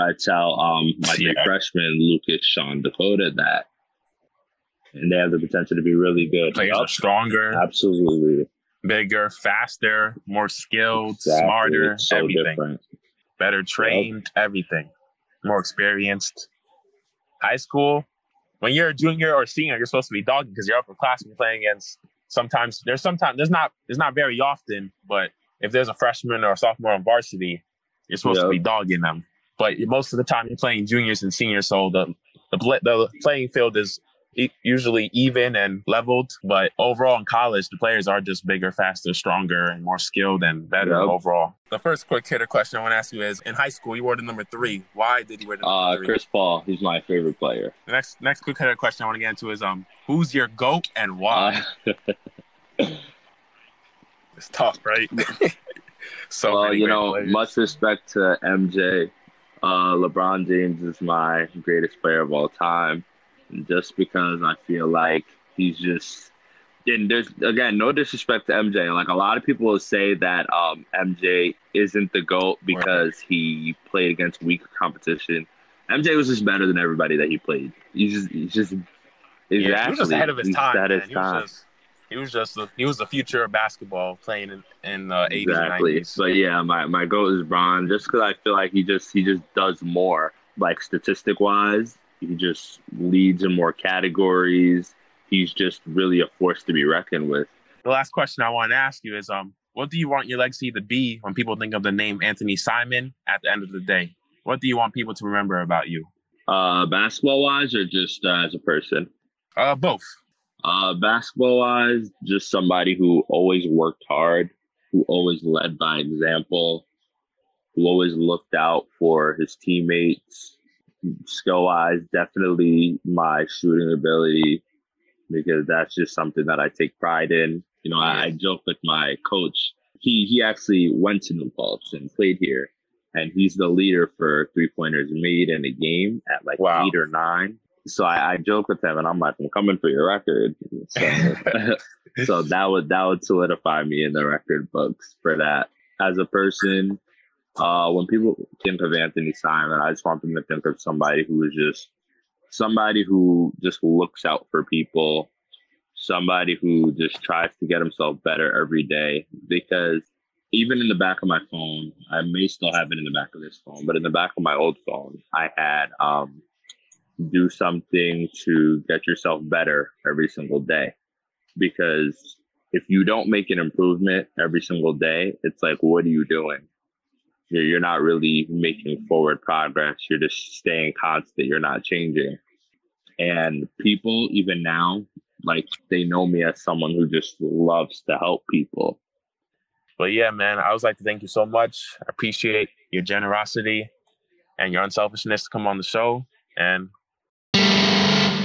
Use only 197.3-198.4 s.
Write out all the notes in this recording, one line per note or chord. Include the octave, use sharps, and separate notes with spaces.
G3 A3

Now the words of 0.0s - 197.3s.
I tell um my Yeah. freshman Lucas Sean Dakota that and they have the potential to be really good. Players are stronger, Absolutely. bigger, faster, more skilled, Exactly. smarter, so everything. different. better trained, everything, more experienced. High school, when you're a junior or senior, you're supposed to be dogging because you're upperclassmen you're playing against. Sometimes there's sometimes there's not there's not very often, but if there's a freshman or a sophomore on varsity, you're supposed to be dogging them. But most of the time, you're playing juniors and seniors, so the the, the playing field is usually even and leveled. But overall, in college, the players are just bigger, faster, stronger, and more skilled and better Yep. overall. The first quick hitter question I want to ask you is: In high school, you wore the number three. Why did you wear the number Uh, three? Chris Paul, he's my favorite player. The next next quick hitter question I want to get into is um, who's your goat and why? Uh, it's tough, right? so well, you know, players. much respect to MJ. Uh, LeBron James is my greatest player of all time, just because I feel like he's just. And there's again no disrespect to MJ. Like a lot of people will say that um, MJ isn't the goat because he played against weaker competition. MJ was just better than everybody that he played. He's just, he's just exactly. Yeah, he was just ahead of his time. ahead man. his He was just he was just the, he was the future of basketball playing in in uh, 80s exactly. and 90s. But yeah, my my goat is Bron, just because I feel like he just he just does more, like statistic wise. He just leads in more categories. He's just really a force to be reckoned with. The last question I want to ask you is um, what do you want your legacy to be when people think of the name Anthony Simon at the end of the day? What do you want people to remember about you? Uh, basketball wise, or just uh, as a person. Uh, both. Uh, basketball wise, just somebody who always worked hard, who always led by example, who always looked out for his teammates. Skill wise, definitely my shooting ability, because that's just something that I take pride in. You know, I, I joke with my coach. He he actually went to New Paltz and played here, and he's the leader for three pointers made in a game at like Wow. eight or nine. So I, I joke with him, and I'm like, "I'm coming for your record." So, so that would that would solidify me in the record books for that. As a person, uh, when people think of Anthony Simon, I just want them to think of somebody who is just somebody who just looks out for people, somebody who just tries to get himself better every day. Because even in the back of my phone, I may still have it in the back of this phone, but in the back of my old phone, I had um, do something to get yourself better every single day. Because if you don't make an improvement every single day, it's like, what are you doing? You're, you're not really making forward progress. You're just staying constant. You're not changing. And people, even now, like they know me as someone who just loves to help people. But yeah, man, I always like to thank you so much. I appreciate your generosity and your unselfishness to come on the show. And